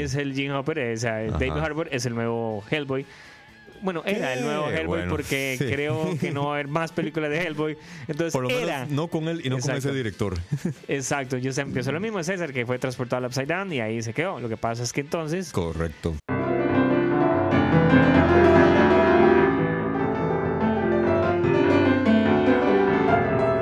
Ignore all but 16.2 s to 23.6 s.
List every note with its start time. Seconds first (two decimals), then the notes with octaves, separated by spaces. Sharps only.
16.29 C2
16.39 E4
16.43 F4
16.48 B3
16.59 D4
16.69 C2
16.75 C4
16.90 F3 D4
17.11 D3
17.20 E4
17.31 G1
17.51 F1 D4
17.72 E3
17.90 F1 C4
18.03 D4
18.14 F2 E4
18.29 F4
18.35 G3
18.44 E4
18.55 F2 D4
18.75 D2 D4
18.90 E4
18.97 G3
19.07 F4
19.17 D2
19.23 G4
19.38 A1
19.58 E3
19.79 A1
19.94 G4
19.99 F1 A4
20.15 A4
20.20 E3
20.30 G4
20.40 F1
20.45 A4
20.61 A3 A4
20.77 G4
20.82 F3
20.92 D5
21.03 G1 E5
21.23 F3 F4
21.44 C3
21.54 D4
21.64 G1
21.70 D4
21.85 C4
22.06 A3
22.25 D2
22.46 B3 C4
22.62 D4
22.67 G3
22.77 G4
22.87 A1
22.93 A4
23.08 E1 F5
23.24 E5
23.29 C3
23.39 E5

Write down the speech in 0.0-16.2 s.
Es el Jim Hopper, o sea, el Ajá. David Harbour es el nuevo Hellboy. Bueno, era el nuevo Hellboy bueno, porque sí. creo que no va a haber más películas de Hellboy. Entonces Por lo menos era. no con él y no con ese director. Exacto, yo sé, empezó lo mismo de César, que fue transportado al Upside Down y ahí se quedó. Lo que pasa es que entonces, Correcto.